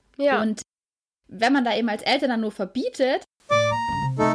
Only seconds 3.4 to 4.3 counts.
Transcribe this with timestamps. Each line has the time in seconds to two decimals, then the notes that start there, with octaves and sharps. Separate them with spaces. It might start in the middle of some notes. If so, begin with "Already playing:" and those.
3.51 A2 D5 D6
3.71 A#3 A#5
3.88 C#2 G2
4.02 C3
4.19 C3 A3 C4 D#4 A4